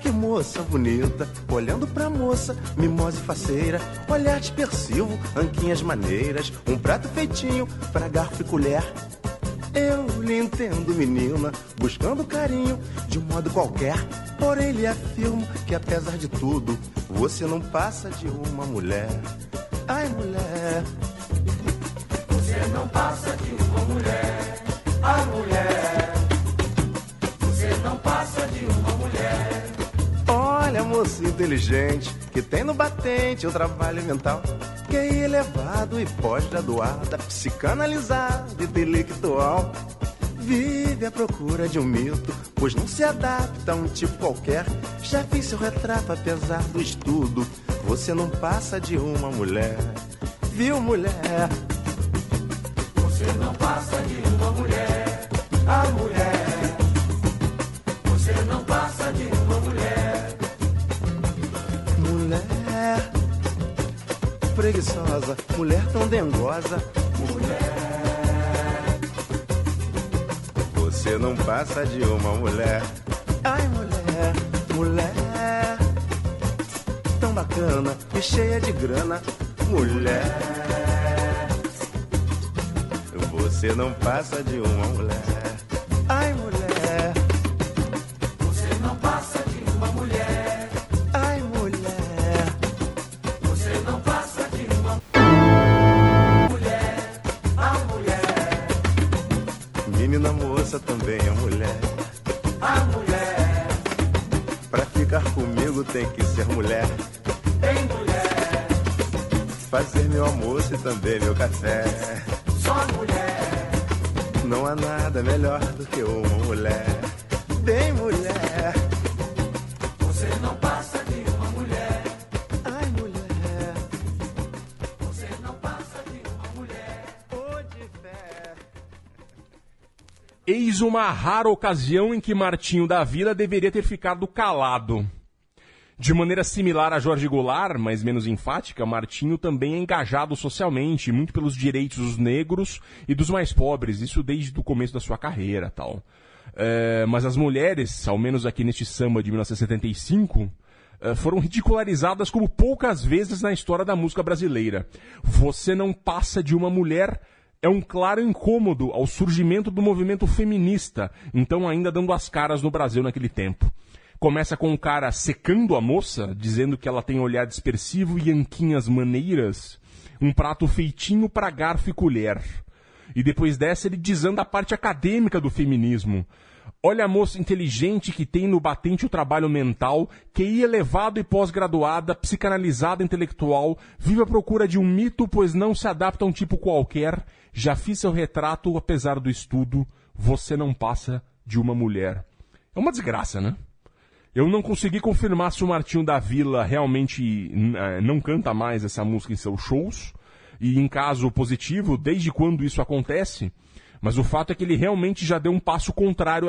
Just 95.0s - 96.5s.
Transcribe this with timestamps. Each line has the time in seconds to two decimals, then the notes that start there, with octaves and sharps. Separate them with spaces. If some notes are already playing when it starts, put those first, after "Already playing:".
95.14 A1 G#2 E4 A4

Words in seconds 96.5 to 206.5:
Tem que ser mulher. Tem mulher. Fazer meu almoço e também meu café. Só mulher. Não há nada melhor do que uma mulher. Bem mulher. Você não passa de uma mulher. Ai, mulher. Você não passa de uma mulher. Ô de fé. Eis uma rara ocasião em que Martinho da Vila deveria ter ficado calado. De maneira similar a Jorge Goulart, mas menos enfática, Martinho também é engajado socialmente, muito pelos direitos dos negros e dos mais pobres, isso desde o começo da sua carreira tal. É, mas as mulheres, ao menos aqui neste samba de 1975, eh, foram ridicularizadas como poucas vezes na história da música brasileira. Você não passa de uma mulher é um claro incômodo ao surgimento do movimento feminista, então ainda dando as caras no Brasil naquele tempo. Começa com o cara secando a moça, dizendo que ela tem olhar dispersivo e anquinhas maneiras, um prato feitinho para garfo e colher. E depois dessa ele desanda a parte acadêmica do feminismo. Olha a moça inteligente que tem no batente o trabalho mental, QI elevado e pós-graduada, psicanalizada intelectual, vive à procura de um mito, pois não se adapta a um tipo qualquer. Já fiz seu retrato, apesar do estudo, você não passa de uma mulher. É uma desgraça, né? Eu não consegui confirmar se o Martinho da Vila realmente eh, não canta mais essa música em seus shows. E em caso positivo, desde quando isso acontece? Mas o fato é que ele realmente já deu um passo contrário